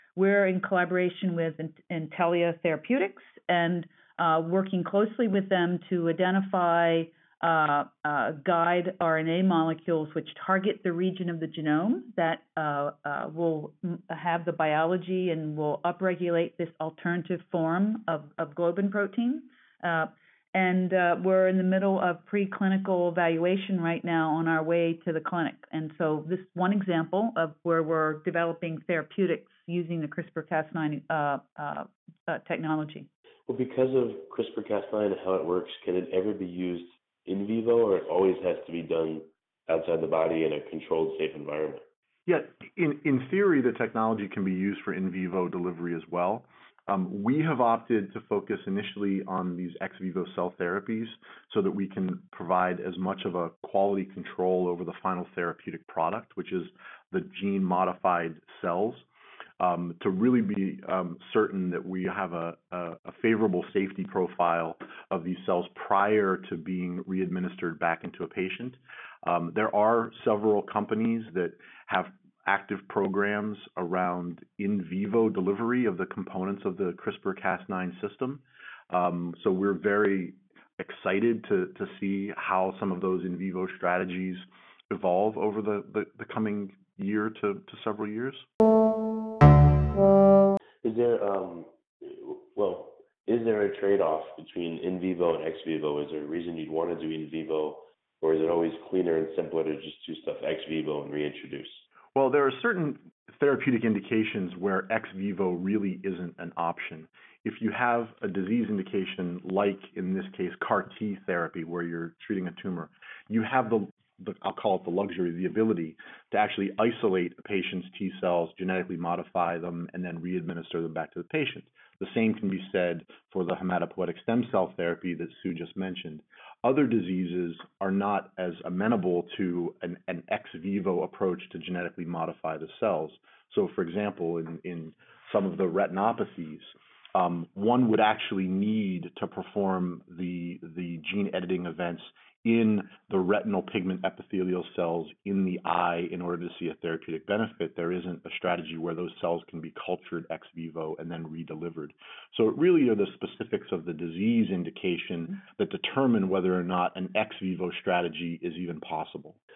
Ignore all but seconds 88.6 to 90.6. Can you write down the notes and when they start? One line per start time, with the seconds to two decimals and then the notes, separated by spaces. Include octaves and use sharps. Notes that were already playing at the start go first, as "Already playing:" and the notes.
Already playing: A3
89.41 D2 D3
89.95 G3